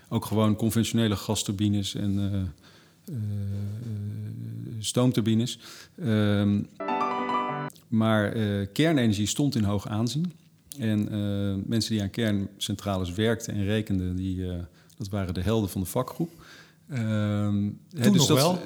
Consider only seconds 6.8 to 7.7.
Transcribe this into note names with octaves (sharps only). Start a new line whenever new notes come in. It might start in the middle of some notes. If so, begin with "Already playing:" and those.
Already playing: G3 D4 D5 E5
B3 A5
D6
B5
B3
B5
D6
D3